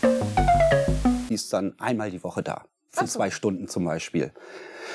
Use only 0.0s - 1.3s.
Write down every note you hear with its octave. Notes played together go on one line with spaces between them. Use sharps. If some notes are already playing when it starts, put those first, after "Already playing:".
A#3 C5 D5
G#2
G1 F#5
F5
G1
E5
C#3 C#5 D#5
G#1
B3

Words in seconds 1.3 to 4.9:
die ist dann einmal die Woche da so. zwei Stunden zum Beispiel.